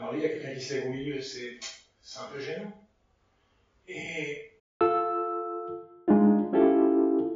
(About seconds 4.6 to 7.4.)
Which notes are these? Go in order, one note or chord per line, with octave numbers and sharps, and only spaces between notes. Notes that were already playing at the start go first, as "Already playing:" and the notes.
F4 A4 E6
G#3 D4 D#4 F4
C#4 E4 F4 G4 A4